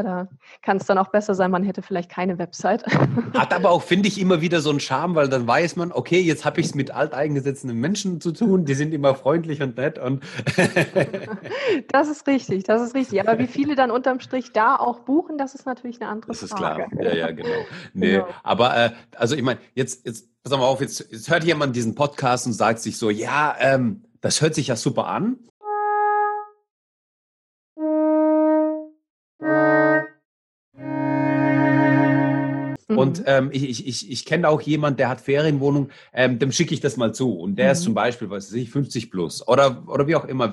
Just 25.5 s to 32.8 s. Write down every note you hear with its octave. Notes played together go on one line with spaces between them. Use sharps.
G#4
D#4
D3 D#4
C#3 D#4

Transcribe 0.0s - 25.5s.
Da kann es dann auch besser sein, man hätte vielleicht keine Website. Hat aber auch, finde ich, immer wieder so einen Charme, weil dann weiß man, okay, jetzt habe ich es mit alteingesetzten Menschen zu tun, die sind immer freundlich und nett und Das ist richtig, das ist richtig. Aber wie viele dann unterm Strich da auch buchen, das ist natürlich eine andere Frage. Das ist Frage. klar. Ja, ja, genau. Nee, genau. aber äh, also ich meine, jetzt, jetzt pass mal auf, jetzt, jetzt hört jemand diesen Podcast und sagt sich so, ja, ähm, das hört sich ja super an.